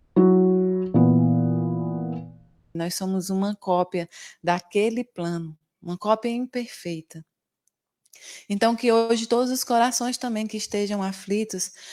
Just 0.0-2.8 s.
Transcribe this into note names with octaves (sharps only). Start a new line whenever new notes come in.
F#3 E4 F#4
A#2 E3 B3